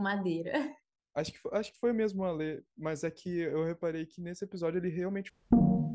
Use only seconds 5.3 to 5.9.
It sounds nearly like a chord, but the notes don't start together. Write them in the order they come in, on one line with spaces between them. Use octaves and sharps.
A#3 F#3 D#3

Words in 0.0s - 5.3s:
madeira. Acho que foi, acho que foi mesmo o Ale, mas é que eu reparei que nesse episódio ele realmente